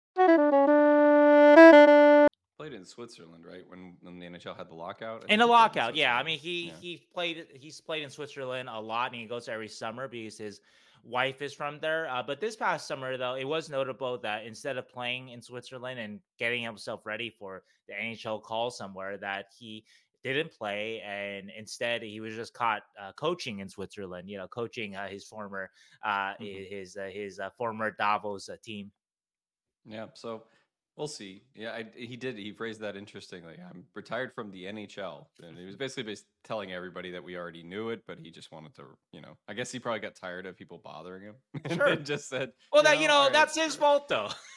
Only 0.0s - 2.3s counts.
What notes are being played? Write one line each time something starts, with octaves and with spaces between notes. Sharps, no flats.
F#4
E4
D4
C#4
D4
E4
D4
D4